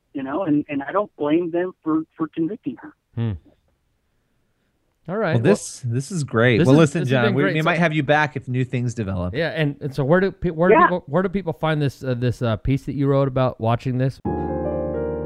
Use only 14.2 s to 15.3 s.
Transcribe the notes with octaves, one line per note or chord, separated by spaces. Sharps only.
D#2 D3 F3 G#5
C5
D5
C5
A#4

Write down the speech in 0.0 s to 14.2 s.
You know, and, and I don't blame them for for convicting her. All right. Well, this this is great. this well, is- listen, this Jon, we, we So- might have you back if new things develop. Yeah, and, and so where do pe- where do Yeah. people where do people find this uh, this uh, piece that you wrote about watching this?